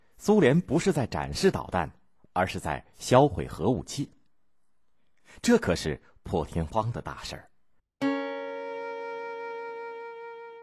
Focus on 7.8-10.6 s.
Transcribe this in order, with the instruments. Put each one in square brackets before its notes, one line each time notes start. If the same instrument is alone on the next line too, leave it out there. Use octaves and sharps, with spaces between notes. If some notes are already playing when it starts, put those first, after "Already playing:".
[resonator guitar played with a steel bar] C#4 [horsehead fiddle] A#4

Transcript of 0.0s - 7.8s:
苏联不是在展示导弹，而是在销毁核武器。这可是破天荒的大事儿，